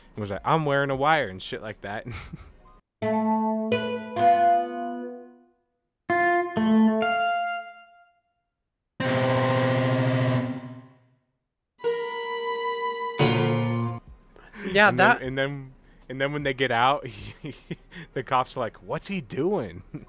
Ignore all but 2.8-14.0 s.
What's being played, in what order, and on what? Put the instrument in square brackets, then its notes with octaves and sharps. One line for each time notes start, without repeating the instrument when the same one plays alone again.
[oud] A3
B4
B3 F4
[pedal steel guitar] F4
A3
F5
[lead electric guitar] B2 C4
[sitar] A#4 [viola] B5
[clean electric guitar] A#2 [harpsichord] D3 C#4 F#4 [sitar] F3 F4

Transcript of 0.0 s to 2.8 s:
was like i'm wearing a wire and shit like that